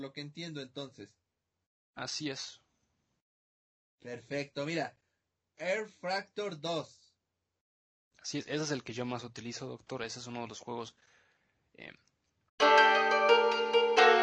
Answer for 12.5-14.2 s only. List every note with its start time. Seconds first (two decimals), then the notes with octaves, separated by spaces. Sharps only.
12.60 A3 D4 G4 D5
12.78 G5
12.95 D#5
13.11 D5
13.29 A#4
13.51 A#4
13.73 A#4
13.97 A#3 F#4 A4 C5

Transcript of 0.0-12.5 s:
lo que entiendo entonces. Así es. Perfecto, mira, Air Fractor 2. Así es, ese es el que yo más utilizo, doctor. Ese es uno de los juegos, eh,